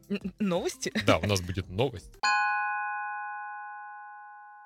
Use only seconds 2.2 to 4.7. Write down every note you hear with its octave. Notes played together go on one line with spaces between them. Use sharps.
G#5 C6 F#6 G#6 D#7